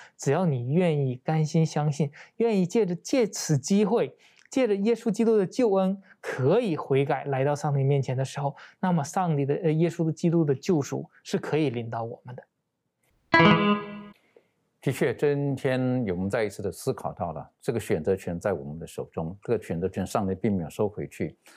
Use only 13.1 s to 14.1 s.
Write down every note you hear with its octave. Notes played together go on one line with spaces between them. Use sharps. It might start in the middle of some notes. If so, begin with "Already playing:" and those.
E4
E3
G#3
E3
G#3